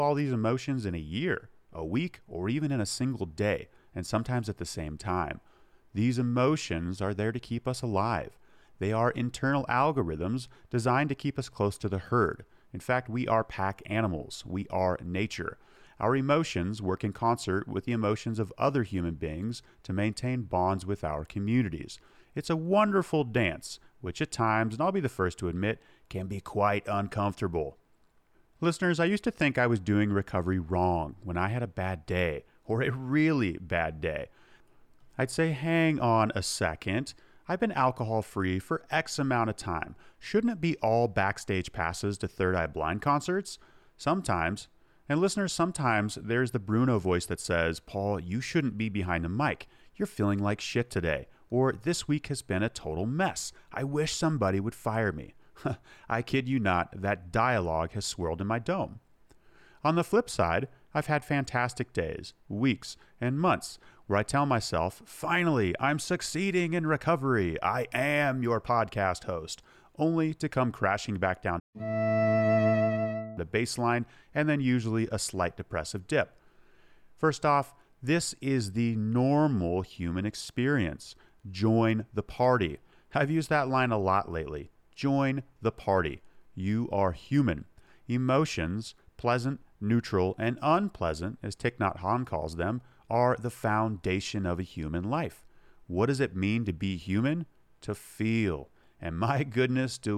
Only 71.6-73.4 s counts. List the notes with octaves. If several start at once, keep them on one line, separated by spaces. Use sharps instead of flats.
A2 E5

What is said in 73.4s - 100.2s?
to baseline and then usually a slight depressive dip. First off, this is the normal human experience. Join the party. I've used that line a lot lately. Join the party. You are human. Emotions, pleasant, neutral, and unpleasant, as Thich Nhat Hanh calls them, are the foundation of a human life. What does it mean to be human? To feel. And my goodness, do